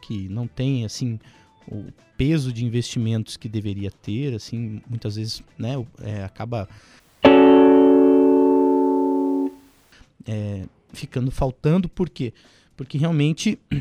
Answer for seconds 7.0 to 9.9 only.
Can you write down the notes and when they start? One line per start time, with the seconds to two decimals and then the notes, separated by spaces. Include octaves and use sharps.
7.25 C#4 F#4 A4 C#5 D5